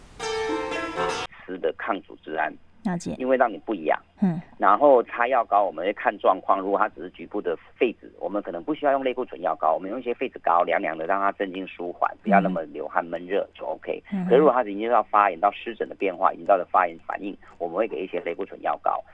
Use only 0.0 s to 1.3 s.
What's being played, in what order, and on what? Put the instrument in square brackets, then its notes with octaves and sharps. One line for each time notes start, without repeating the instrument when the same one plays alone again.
[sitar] A#3 A4 [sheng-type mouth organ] G5
[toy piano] D#4 E4 [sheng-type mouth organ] C5
[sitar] E4 [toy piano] A#4 E5
[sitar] E2 C3 [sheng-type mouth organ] F#4 A4 C5
[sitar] A#3 B3 [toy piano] A#5 [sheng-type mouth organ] F6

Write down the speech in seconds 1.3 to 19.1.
吃的抗组织胺。了解，因为让你不一样，嗯，然后擦药膏，我们会看状况。如果它只是局部的痱子，我们可能不需要用类固醇药膏，我们用一些痱子膏，凉凉的，让它镇静舒缓，不要那么流汗闷热就 OK。嗯、可是如果它已经到发炎到湿疹的变化，已经到了发炎反应，我们会给一些类固醇药膏。